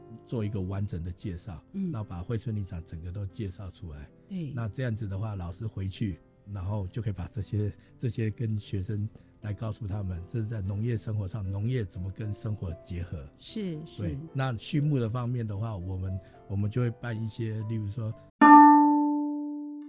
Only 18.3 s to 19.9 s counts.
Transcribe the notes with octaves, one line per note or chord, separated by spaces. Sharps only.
D4